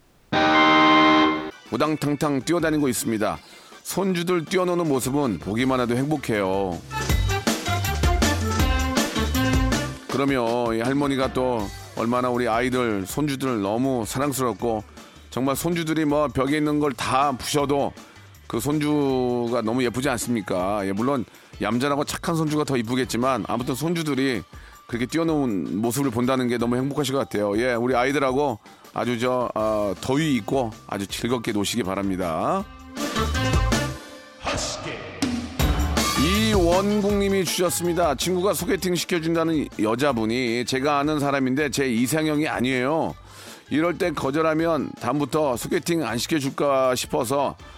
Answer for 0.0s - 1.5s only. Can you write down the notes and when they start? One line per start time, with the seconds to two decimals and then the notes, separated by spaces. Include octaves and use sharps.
0.33 D#4 G4
0.54 C6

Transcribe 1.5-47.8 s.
우당탕탕 뛰어다니고 있습니다. 손주들 뛰어노는 모습은 보기만 해도 행복해요. 그러면 이 할머니가 또 얼마나 우리 아이들, 손주들 너무 사랑스럽고 정말 손주들이 뭐 벽에 있는 걸 다 부셔도 그 손주가 너무 예쁘지 않습니까? 예, 물론 얌전하고 착한 손주가 더 이쁘겠지만 아무튼 손주들이 그렇게 뛰어노는 모습을 본다는 게 너무 행복하실 것 같아요. 예, 우리 아이들하고 아주 저 어, 더위 있고 아주 즐겁게 노시기 바랍니다. 이원국님이 주셨습니다. 친구가 소개팅 시켜준다는 여자분이 제가 아는 사람인데 제 이상형이 아니에요. 이럴 때 거절하면 다음부터 소개팅 안 시켜줄까 싶어서